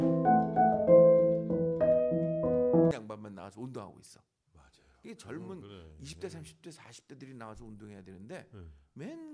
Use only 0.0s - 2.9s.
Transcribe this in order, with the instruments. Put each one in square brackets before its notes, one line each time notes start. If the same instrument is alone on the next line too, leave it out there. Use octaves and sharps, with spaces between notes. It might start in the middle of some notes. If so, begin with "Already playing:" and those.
Already playing: [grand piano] E3 C4
A3 F#5
A3 F#5
D#5
E3 C5
E3
E3 B4
B3 D#5
E3
B3
E3